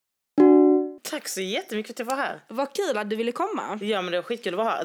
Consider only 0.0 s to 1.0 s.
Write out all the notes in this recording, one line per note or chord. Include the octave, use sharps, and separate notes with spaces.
D4 F#4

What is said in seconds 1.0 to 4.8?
Tack så jättemycket för att jag var här. Vad kul att du ville komma. Ja men det var skitkul att vara här.